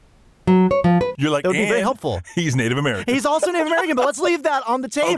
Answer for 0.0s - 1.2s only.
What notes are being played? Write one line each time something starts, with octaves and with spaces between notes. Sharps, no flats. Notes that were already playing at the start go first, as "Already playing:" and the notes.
F#3
C#5
F3
B4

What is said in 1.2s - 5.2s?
You're like, that would be very helpful. He's Native American. He's also Native American, but let's leave that on the table.